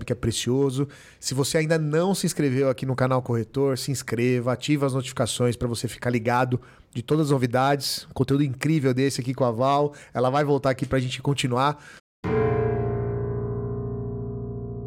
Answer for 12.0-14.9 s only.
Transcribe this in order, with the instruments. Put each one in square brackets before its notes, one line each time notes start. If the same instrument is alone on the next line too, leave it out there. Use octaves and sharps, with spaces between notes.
[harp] F1 A#1 A#3